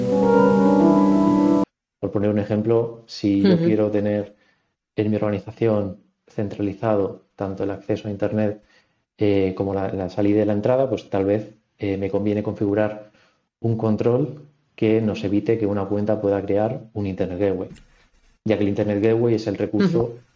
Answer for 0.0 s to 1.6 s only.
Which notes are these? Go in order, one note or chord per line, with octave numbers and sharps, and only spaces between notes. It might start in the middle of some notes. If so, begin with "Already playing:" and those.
Already playing: B2 G3 B3
C#4
A#4
C#3 G3 C#4 B4
C#4
D4
E3 G3 C#4 E4
D4
E4
B2 F#3 B3 D4
E4